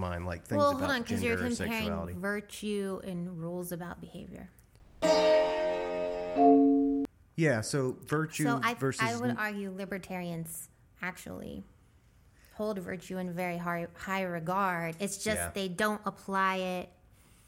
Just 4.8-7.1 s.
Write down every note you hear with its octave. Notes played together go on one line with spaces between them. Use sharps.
F2 D#4
C#4 A4 F5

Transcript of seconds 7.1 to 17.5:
Yeah, so virtue So I, versus I would argue libertarians actually hold virtue in very high, high regard. It's just Yeah. they don't apply it.